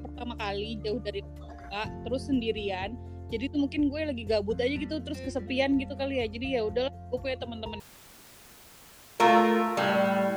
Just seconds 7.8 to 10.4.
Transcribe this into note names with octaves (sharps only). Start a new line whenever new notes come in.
A3 F4 A#4
A2 G3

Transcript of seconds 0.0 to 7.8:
pertama kali jauh dari keluarga terus sendirian. Jadi tuh mungkin gue lagi gabut aja gitu terus kesepian gitu kali ya. Jadi ya udah gue punya teman-teman